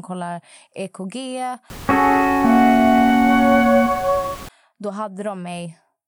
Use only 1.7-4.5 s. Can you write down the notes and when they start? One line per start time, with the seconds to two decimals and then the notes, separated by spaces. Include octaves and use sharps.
1.89 C#4 F#4 G#4 A4
2.45 A#3 E5 F#5
3.25 C#5 C#6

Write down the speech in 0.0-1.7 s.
kollar EKG.